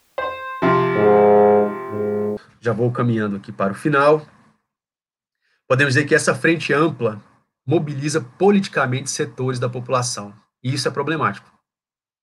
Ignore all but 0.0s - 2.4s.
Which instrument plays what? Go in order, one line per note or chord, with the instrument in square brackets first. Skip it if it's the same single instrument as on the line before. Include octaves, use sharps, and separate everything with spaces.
[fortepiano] C5
C3 F3
[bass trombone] G#2
G#2